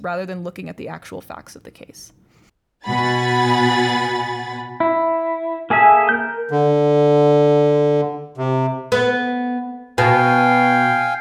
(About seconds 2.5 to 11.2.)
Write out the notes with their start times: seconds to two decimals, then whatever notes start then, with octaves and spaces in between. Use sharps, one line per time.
2.84 B2 F#5 G#5 B5 A6
4.80 E4
5.70 A#3 G#4 A4 E5 G#5
6.09 A#4 G6
6.51 D3
8.37 C3
8.92 B3
9.98 B2 F5 G5 G#5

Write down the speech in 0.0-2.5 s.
rather than looking at the actual facts of the case.